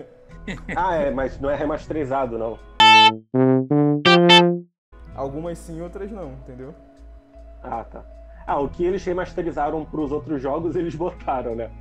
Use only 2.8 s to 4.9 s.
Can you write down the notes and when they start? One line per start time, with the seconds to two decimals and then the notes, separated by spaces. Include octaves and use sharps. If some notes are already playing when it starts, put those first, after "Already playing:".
Already playing: A2 A4
3.34 C3
3.70 D3
4.06 F3 G4
4.30 A4